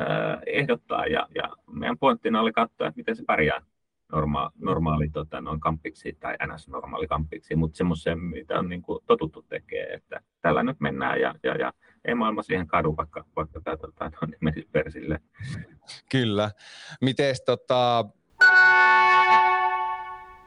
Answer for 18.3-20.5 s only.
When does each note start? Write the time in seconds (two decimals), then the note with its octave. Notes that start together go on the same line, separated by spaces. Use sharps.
18.41 F#4 A5 F#6